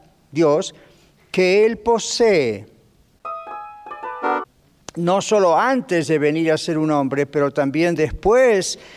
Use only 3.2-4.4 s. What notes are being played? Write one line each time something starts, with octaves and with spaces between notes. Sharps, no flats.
E5 D#6
G#5 E6
D5 G#5
B4 A5
B3 D4 F#4 A4 A#4 F#5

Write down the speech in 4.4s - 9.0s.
no solo antes de venir a ser un hombre, pero también después